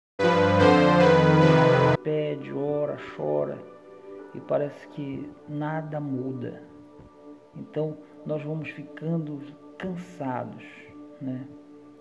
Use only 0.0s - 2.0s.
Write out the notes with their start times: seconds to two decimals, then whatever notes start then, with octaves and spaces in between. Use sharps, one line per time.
0.19 G2 F3 B4
0.59 F2 D3 F3 C5
0.99 F2 D#3 B4
1.41 F2 C3 D#3 B4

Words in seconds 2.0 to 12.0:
pede, ora, chora e parece que nada muda. Então nós vamos ficando cansados, né?